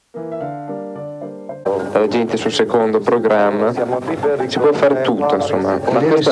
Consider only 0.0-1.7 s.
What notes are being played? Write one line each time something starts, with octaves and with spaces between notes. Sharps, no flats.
E3 A#3
E5
D3 F5
G3 A#3 D4
D3 D5
G3 A#3 D4 C5
D3 C5